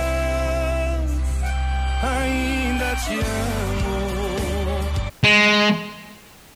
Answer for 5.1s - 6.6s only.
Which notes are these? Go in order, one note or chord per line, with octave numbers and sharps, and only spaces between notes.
G#3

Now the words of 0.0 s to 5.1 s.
Ainda te amo.